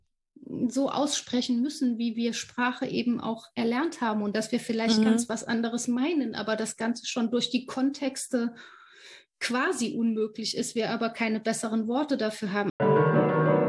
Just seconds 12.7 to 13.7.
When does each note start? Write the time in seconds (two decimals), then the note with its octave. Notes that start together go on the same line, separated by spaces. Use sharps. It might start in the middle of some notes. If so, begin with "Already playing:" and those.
12.80 D3 G3
12.96 D#3
13.13 F#3 B3 D4
13.29 D#3
13.46 F#3 B3 D4